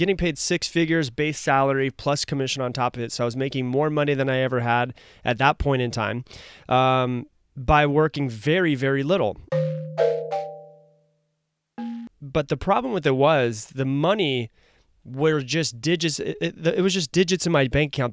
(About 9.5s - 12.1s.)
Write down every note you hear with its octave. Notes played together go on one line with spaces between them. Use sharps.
D#3 C5
A#4 B4 C#5 D#5 E5 G#5
D5 G5
A#3